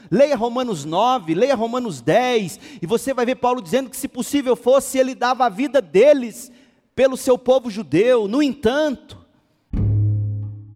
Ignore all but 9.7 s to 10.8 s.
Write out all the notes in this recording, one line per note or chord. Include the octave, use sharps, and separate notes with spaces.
G#2 C#4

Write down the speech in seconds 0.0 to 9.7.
Leia Romanos 9, leia Romanos 10, e você vai ver Paulo dizendo que, se possível fosse, ele dava a vida deles pelo seu povo judeu. No entanto,